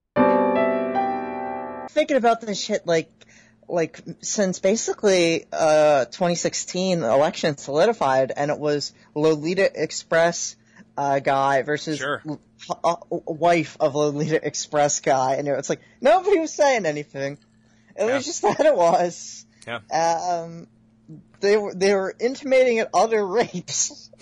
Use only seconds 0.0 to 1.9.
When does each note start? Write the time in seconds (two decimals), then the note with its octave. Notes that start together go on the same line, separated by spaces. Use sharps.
0.16 B2 G3 C4 D5
0.55 E5
0.95 G5